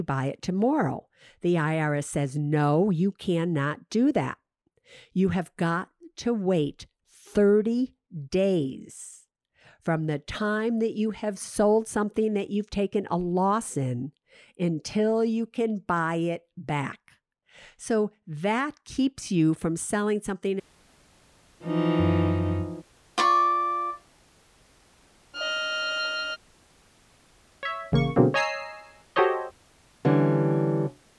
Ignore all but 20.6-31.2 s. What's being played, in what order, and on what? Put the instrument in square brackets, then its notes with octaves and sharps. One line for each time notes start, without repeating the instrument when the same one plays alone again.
[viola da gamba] E3 F3 D#4
[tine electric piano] F#2
[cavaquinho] F4 D5 C#6
[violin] D#5 F6
[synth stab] C#5 E5
A1 C#3 A#3 C#6
B2 D3 F#3 G#3 A#3 C4
C#5 D#5 G#5 A#5 E6 C7
F#4 G4 A4 C5 C#5 D#5
[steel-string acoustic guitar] D3 E3 G3 C#4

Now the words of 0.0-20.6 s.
buy it tomorrow. The IRS says, no, you cannot do that. You have got to wait 30 days from the time that you have sold something that you've taken a loss in until you can buy it back. So that keeps you from selling something